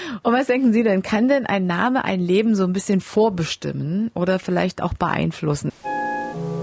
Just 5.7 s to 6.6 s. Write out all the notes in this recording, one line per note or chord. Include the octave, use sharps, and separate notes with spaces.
E2 C3 F3 A#3 D4 G#5
C#2 C#3 E3